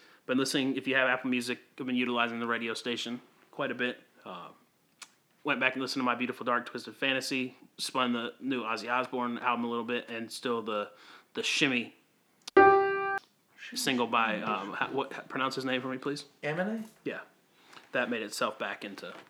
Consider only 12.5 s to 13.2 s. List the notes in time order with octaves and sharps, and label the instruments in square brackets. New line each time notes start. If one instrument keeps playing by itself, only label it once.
[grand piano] G4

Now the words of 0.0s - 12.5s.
Been listening, if you have Apple Music, I've been utilizing the radio station quite a bit. Uh, went back and listened to My Beautiful Dark Twisted Fantasy. Spun the new Ozzy Osbourne album a little bit, and still the the Shimmy